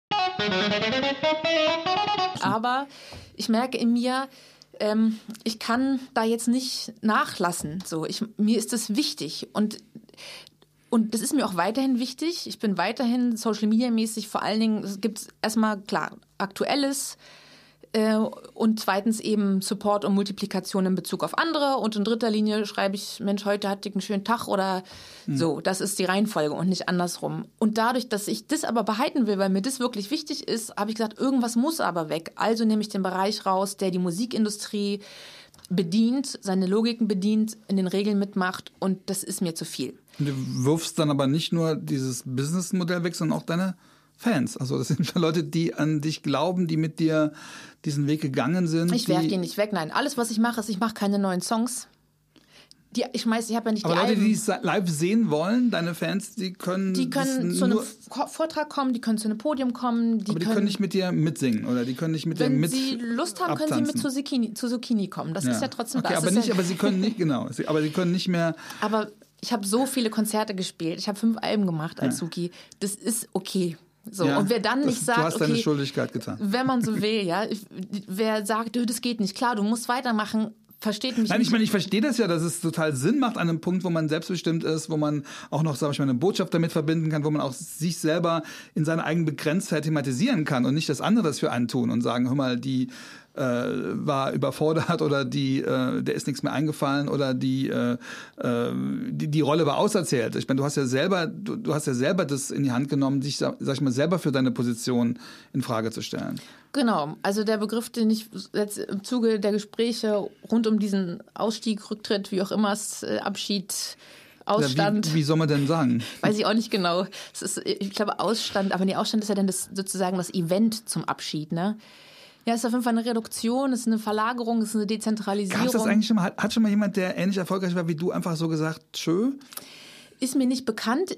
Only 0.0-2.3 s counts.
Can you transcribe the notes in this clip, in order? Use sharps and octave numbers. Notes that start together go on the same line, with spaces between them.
G#4
F#4
G#3
F#3
G#3
G#3
A3
C4
C#4
D#4
E4
D#4
E4
F#4
G#4
G#4
F#4